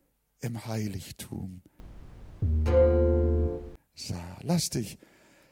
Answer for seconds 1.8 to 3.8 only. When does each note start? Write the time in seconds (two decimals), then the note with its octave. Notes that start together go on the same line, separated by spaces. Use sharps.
2.42 D#2
2.66 D3 F3 B3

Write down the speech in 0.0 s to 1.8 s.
im Heiligtum